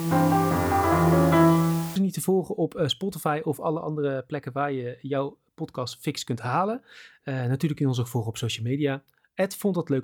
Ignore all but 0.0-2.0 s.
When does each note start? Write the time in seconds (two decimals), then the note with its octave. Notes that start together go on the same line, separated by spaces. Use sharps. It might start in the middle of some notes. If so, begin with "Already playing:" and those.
Already playing: E3
0.11 G2 C4
0.32 G4
0.51 F2
0.71 G4
0.84 E4
0.91 E3 F4
1.12 C#4
1.32 E3 E4